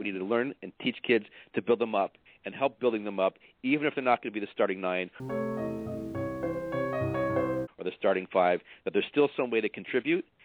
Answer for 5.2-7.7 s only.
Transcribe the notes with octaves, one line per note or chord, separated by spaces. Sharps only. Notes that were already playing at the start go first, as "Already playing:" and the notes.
Already playing: C3
A3 C#5
E2 D#5
C2 D#5
C2 C#5
E3 C5
C3 C#5
D#5
C2
C#5
C2
C5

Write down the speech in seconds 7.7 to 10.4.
or the starting five, that there's still some way to contribute